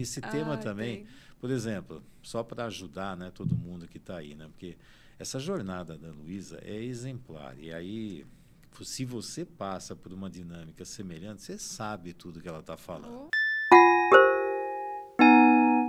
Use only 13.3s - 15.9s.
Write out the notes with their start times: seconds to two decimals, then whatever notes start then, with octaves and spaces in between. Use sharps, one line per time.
13.33 A6
13.72 F4 F#5 G#5 A#6
14.12 G4 A#4 C5
15.19 B3 D#4 G#5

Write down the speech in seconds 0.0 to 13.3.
Esse tema Ah, também, tem. por exemplo, só para ajudar né, todo mundo que está aí, né? Porque essa jornada da Luísa é exemplar. E aí, se você passa por uma dinâmica semelhante, você sabe tudo que ela está falando.